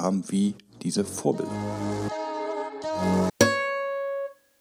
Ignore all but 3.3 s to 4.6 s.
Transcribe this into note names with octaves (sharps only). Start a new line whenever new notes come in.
C#5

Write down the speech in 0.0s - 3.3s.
haben wie diese Vorbilder.